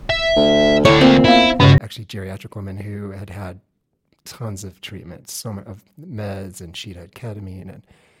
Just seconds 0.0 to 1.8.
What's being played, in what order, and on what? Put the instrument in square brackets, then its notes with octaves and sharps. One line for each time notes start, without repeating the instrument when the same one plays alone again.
[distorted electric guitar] E5
[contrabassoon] D2
[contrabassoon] A2 [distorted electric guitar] D3 A3 [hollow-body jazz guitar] C#5
[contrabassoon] A#2 [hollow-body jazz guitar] C4
[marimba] B3 F5 [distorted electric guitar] E4
[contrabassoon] C#2 [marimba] G2 C#3 [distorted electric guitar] B3 F#4